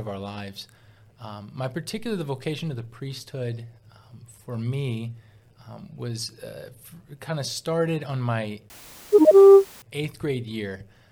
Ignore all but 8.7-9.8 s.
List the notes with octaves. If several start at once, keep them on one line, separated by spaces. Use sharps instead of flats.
G#4
D#4
D#5
G4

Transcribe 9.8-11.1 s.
eighth grade year